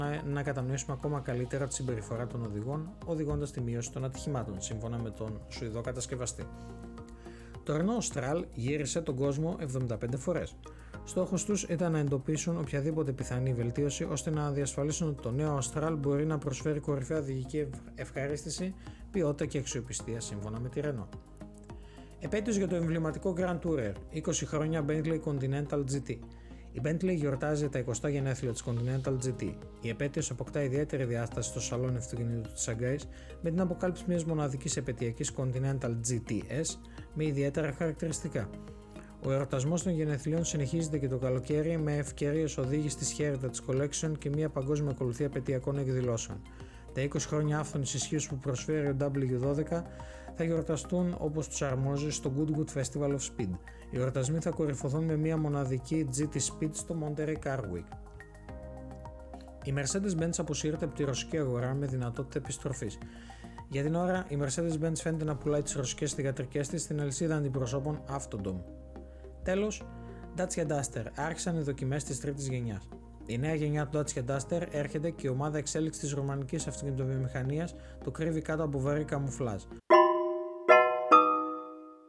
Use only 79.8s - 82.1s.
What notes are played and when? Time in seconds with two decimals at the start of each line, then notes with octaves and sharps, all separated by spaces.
79.90 F4 F#4 D#5 G5 B5 C6
80.69 F#4 B4 D#5 F#5 A5 C6
81.11 D#4 B4 A5 D6 D#6